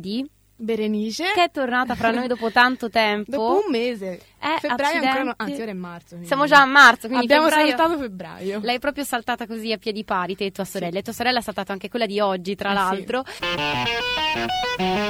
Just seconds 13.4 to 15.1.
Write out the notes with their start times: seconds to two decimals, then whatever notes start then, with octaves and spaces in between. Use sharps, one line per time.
13.43 F3
13.58 D3
13.73 B2
13.85 A#3
14.00 B4
14.17 D#4
14.35 A#2
14.49 F#5
14.63 B4
14.79 F#3
14.95 G#3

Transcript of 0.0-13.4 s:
di... Berenice. che è tornata fra noi dopo tanto tempo. Dopo un mese. Eh, febbraio ancora accidenti. Anzi, ora è marzo. quindi- Siamo già a marzo, quindi Abbiamo febbraio- saltato febbraio. L'hai proprio saltata così a piedi pari, te e tua sorella. E tua sorella ha saltato anche quella di oggi, tra Eh, sì. l'altro.